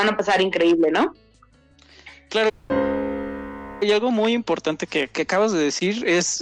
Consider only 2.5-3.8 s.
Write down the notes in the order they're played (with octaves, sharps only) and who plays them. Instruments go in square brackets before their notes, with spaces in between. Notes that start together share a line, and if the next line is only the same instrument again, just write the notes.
[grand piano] C#2 C#3 G#3 C5